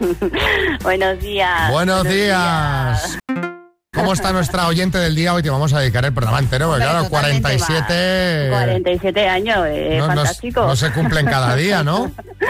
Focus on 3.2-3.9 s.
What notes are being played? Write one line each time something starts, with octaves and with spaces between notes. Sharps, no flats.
C4
F3
F4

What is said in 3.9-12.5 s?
¿Cómo está nuestra oyente del día? Hoy te vamos a dedicar el programa entero, porque claro, totalmente, 47... 47 años, eh, no, fantástico. no se cumplen cada día, ¿no?